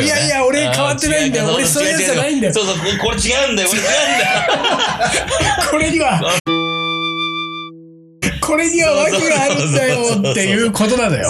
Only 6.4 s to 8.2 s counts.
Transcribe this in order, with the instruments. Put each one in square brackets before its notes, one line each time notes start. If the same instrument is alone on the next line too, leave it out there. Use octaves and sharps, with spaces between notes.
[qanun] E3 B5 [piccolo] D6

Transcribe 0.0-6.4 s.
いやいや、俺変わってないんだよ、俺そういうやつじゃないんだよ、そうそう、ここれ違うんだよ、俺違うんだよ。これには、